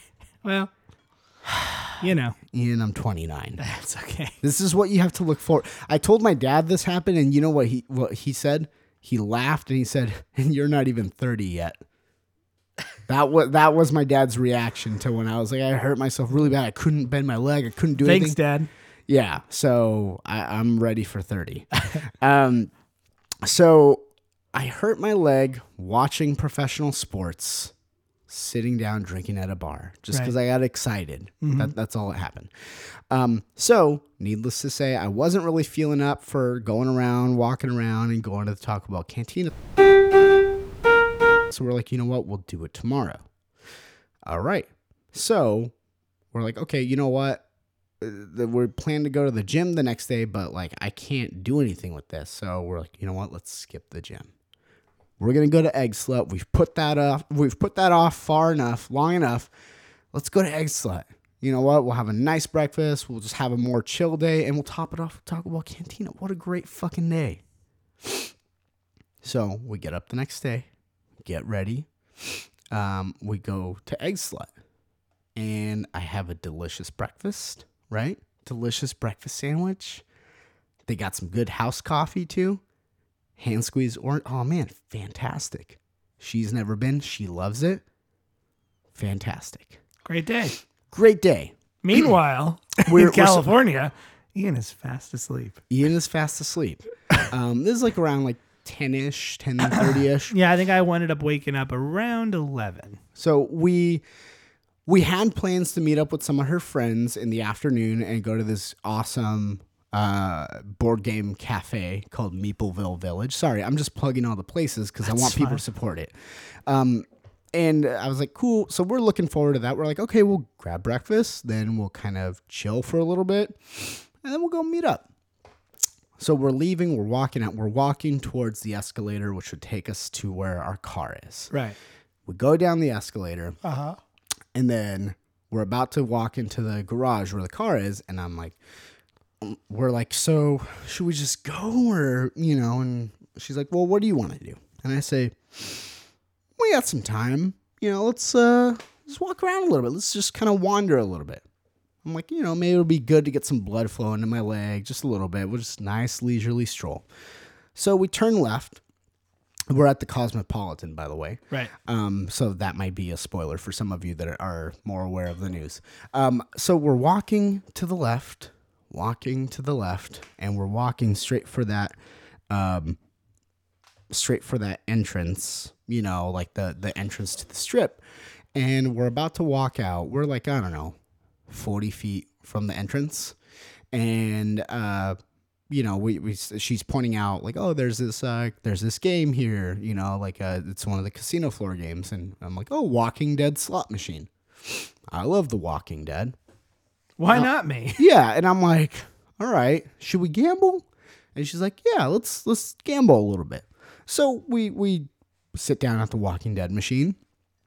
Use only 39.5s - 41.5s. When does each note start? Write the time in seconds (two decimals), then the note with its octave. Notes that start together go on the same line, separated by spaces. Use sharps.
39.78 G4
40.12 G4
40.85 A#4
41.20 A#4